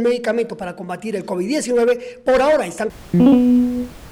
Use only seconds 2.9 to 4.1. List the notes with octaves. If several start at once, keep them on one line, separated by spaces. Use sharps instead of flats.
F3
B3
C#4
B3